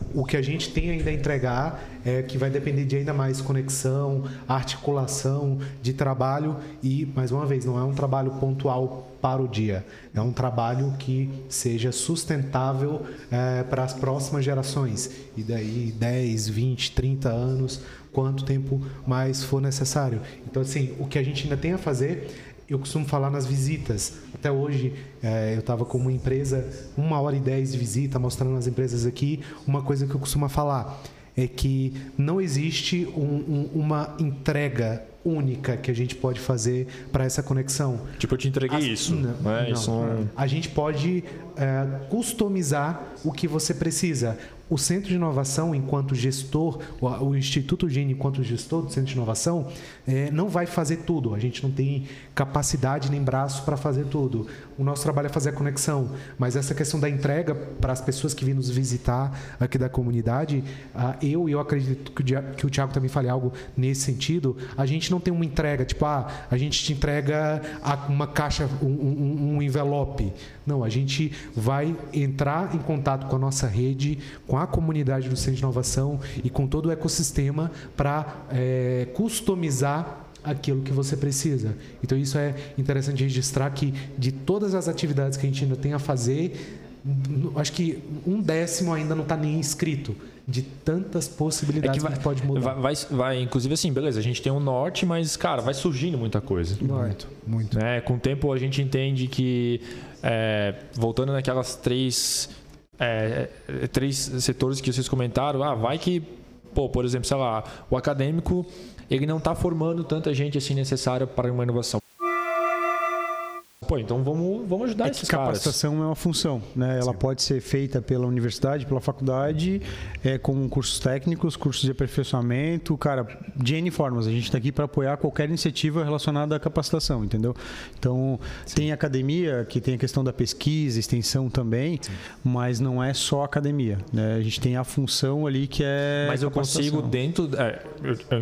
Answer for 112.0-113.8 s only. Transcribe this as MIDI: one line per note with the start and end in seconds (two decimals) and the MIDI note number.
112.20 113.55 65
112.20 113.55 76
112.20 113.55 86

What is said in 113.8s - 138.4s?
Pô, então vamos, vamos ajudar é esses caras. Capacitação é uma função, né? Ela Sim. pode ser feita pela universidade, pela faculdade, é, com cursos técnicos, cursos de aperfeiçoamento, cara, de N formas. A gente está aqui para apoiar qualquer iniciativa relacionada à capacitação, entendeu? Então, Sim. tem academia, que tem a questão da pesquisa, extensão também, Sim. mas não é só academia, né? A gente tem a função ali que é Mas eu consigo dentro, é, eu, eu,